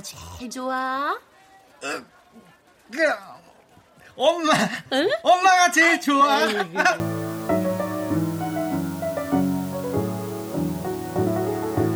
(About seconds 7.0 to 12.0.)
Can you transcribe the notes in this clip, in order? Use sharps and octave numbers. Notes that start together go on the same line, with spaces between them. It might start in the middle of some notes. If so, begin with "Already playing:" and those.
Already playing: A2 E3 D5
G#2 F#3 E5
C#5
D5
G#2 E3
F#5
E5
F#2 E3
E5
D5
F#2 C#3 F#3 F#5
C#5
B4
A2 F#3 G#4
E2 D3 F#3
F#4
A2 F#3 F#4
E4
F#4
G#4
A4
A2 E3 F#4